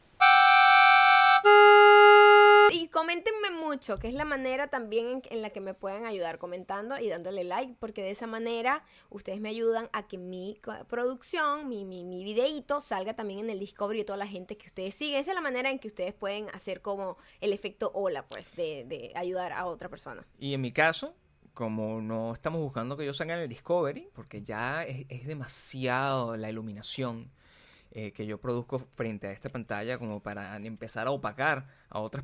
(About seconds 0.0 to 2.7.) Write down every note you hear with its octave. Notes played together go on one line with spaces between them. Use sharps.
F#5 G5 D6 E6
G#4 F6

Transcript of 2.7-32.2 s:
Y, y coméntenme mucho, que es la manera también en, en la que me pueden ayudar comentando y dándole like, porque de esa manera ustedes me ayudan a que mi producción, mi, mi, mi videíto salga también en el Discovery de toda la gente que ustedes siguen. Esa es la manera en que ustedes pueden hacer como el efecto ola, pues, de, de ayudar a otra persona. Y en mi caso, como no estamos buscando que yo salga en el Discovery, porque ya es, es demasiado la iluminación eh, que yo produzco frente a esta pantalla como para empezar a opacar a otras